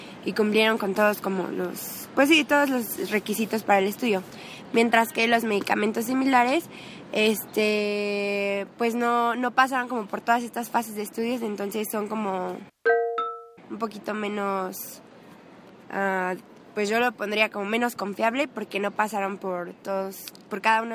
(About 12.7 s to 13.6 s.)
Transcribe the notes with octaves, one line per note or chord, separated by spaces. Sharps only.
A#4 F5 G6
E6